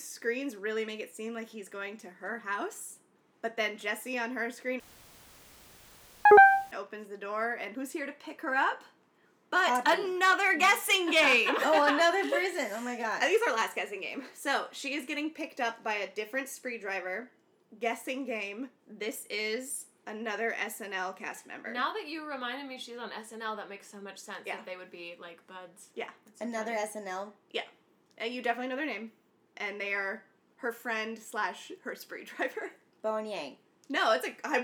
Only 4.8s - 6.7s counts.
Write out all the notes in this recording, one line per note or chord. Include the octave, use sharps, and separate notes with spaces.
G#5
G#4
G5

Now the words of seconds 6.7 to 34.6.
opens the door, and who's here to pick her up? But Poppy. another guessing game! Oh, another person! Oh my god! Think it's our last guessing game. So she is getting picked up by a different spree driver. Guessing game. This is another SNL cast member. Now that you reminded me she's on SNL, that makes so much sense Yeah. that they would be like buds. Yeah. That's Another funny. SNL. Yeah. And you definitely know their name. And they are her friend slash her spree driver. Bowen Yang. No, it's a. I